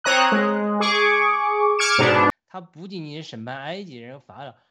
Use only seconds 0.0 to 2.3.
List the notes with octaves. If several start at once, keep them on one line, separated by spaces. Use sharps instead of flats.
C4 C#5 A#5 D#6 F#6
G#3
G#4 C#6 D6
D6 F6 G#6 C#7 D7 E7
G#2 B2 B3 D4